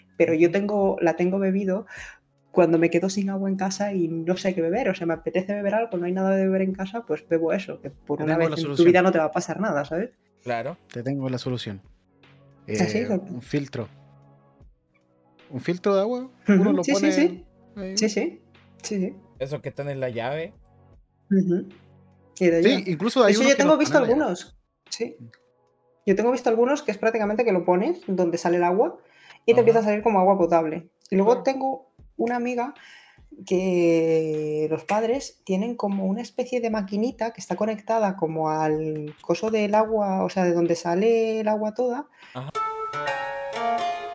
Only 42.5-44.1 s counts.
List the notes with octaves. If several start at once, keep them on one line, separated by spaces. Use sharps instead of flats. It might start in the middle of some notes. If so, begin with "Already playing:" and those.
A4
D3
C#5 G5 G#5 A#5
A3 A#3
F4 G#4